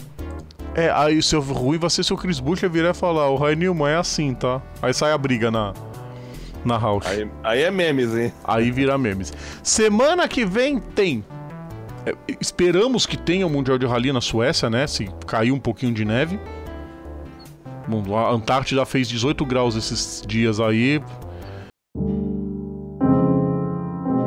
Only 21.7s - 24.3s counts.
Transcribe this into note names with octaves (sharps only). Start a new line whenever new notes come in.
D2 D3 G3
F2 C#3 E3 G#3 C4
B2 G#3 C4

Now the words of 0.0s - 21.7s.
É, aí o seu ruim vai ser se o Chris Buescher virar e falar: o Ryan Newman é assim, tá? Aí sai a briga na, na house. Aí, Aí, aí é memes, hein? vira memes. Semana que vem tem. É, esperamos que tenha o Mundial de Rally na Suécia, né? Se cair um pouquinho de neve. Bom, A Antártida fez 18 graus esses dias aí.